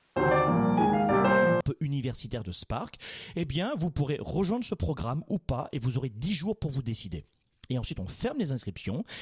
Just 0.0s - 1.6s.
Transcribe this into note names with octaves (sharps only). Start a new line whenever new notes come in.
D2 C3 D#3 C5
D5
C2 A#2 F3 A#3
D#2 D#3 G#3 G#5
F5
C2 C3 G3 A#3 D5
C5
A#2 F3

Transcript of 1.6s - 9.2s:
peu universitaires de Spark, eh bien, vous pourrez rejoindre ce programme ou pas et vous aurez 10 jours pour vous décider et ensuite on ferme les inscriptions